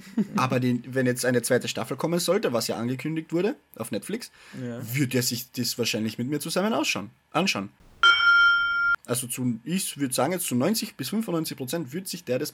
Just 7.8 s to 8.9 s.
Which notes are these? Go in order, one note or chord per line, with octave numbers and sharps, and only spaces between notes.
F6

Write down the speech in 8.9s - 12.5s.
Also zu, ich würde sagen, jetzt zu 90 bis 95 Prozent wird sich der das